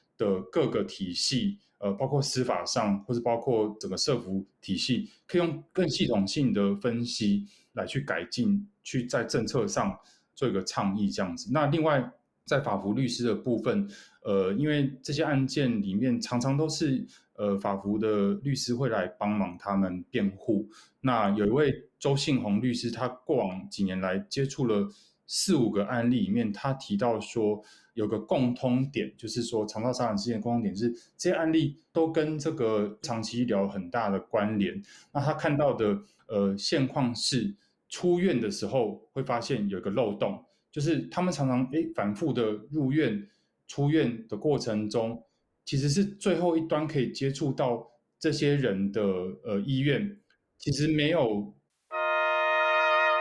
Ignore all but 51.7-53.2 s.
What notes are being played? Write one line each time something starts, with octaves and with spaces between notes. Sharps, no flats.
F4 A#4 D#5